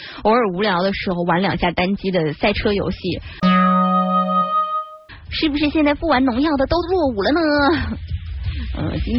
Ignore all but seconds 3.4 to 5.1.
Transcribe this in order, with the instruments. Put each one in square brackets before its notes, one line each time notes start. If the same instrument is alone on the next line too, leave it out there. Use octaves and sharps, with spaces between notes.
[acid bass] F#3 [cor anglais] D#5